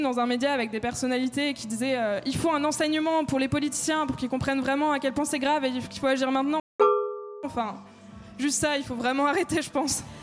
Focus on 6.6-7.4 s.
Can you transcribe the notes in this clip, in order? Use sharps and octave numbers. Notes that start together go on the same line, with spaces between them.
G#4 B4 A5 D6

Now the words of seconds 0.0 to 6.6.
dans un média avec des personnalités qui disaient euh, il faut un enseignement pour les politiciens pour qu'ils comprennent vraiment à quel point c'est grave et qu'il faut agir maintenant.